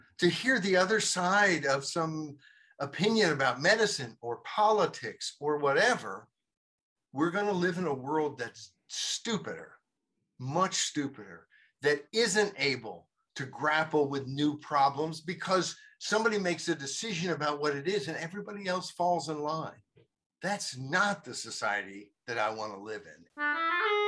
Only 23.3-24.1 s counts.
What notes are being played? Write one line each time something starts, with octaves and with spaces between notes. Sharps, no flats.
D4
E4
F4
A4
G#4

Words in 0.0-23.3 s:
to hear the other side of some opinion about medicine or politics or whatever, we're going to live in a world that's stupider, much stupider that isn't able to grapple with new problems because somebody makes a decision about what it is and everybody else falls in line. That's not the society that I want to live in.